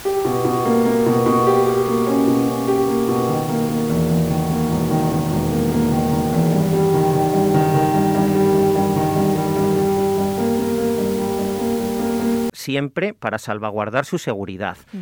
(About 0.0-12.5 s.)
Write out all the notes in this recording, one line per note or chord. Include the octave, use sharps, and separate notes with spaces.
G4
B2
B2
A#3
A#3
B2
B2
G4
G4
A#3
C#4
B2
C#4
G4
A#3
B2
D#3
A#3
A#3
E2
E2
D#3
A#3
E1
D#3
D#3
E1
A#3
A#3
D#3
D#3
E2
G2
G3
D#3
D#3
G2
D#3
D#3
G2
G2
G3
G2
G2
D#3
G2
G3
G2
G3
G3
G2
A#3
A#3
A#3
G2
G3
G2
A#3
G3
A#3
A#3